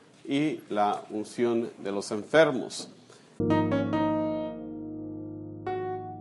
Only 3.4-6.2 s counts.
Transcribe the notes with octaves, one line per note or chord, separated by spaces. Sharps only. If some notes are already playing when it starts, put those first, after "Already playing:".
Already playing: G#1 G#2 F3 A#3
D#4
C#4
D#4
F#4